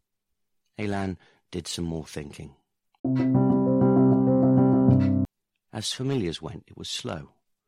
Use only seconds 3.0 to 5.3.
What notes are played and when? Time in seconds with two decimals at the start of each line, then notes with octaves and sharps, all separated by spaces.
3.04 C3
3.19 C3
3.34 G3
3.50 G3
3.66 C4
3.81 G3
3.96 C3
4.12 C3
4.27 C4
4.43 C3
4.57 G3
4.73 C3
4.88 G2